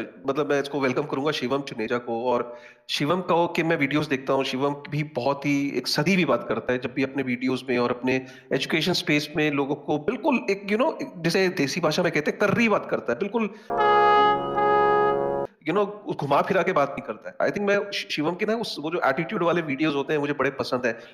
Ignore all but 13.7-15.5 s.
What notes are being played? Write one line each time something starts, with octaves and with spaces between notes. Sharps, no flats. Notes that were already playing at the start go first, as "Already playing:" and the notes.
Already playing: C#2 C#3 A#3
G#4
C#2 C#3 F#3
G#4